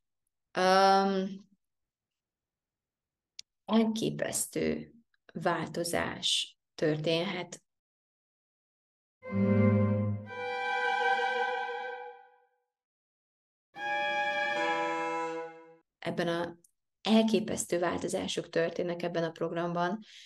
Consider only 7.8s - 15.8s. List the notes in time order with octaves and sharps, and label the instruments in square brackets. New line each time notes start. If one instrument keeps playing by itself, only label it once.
[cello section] G#2 G3 A#3 C5
[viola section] B4 G5 G#5
[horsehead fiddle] D5 G#5
[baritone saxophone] E3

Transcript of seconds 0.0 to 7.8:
Um, elképesztő változás történhet